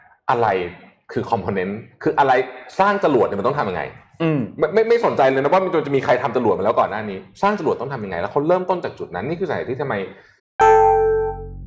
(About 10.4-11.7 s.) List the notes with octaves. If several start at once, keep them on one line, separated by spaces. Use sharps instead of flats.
F#1 A4 G5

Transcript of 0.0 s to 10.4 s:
อะไร คือ component คืออะไร สร้างจรวดเนี่ยมันต้องทำยังไงอืมไม่ไม่ไม่สนใจเลยนะว่ามันจะมีใครทำจรวดมาแล้วก่อนหน้านี้ สร้างจรวดต้องทำยังไง แล้วเขาเริ่มต้นจากจุดนั้นนี่คือสาเหตุที่ทำไม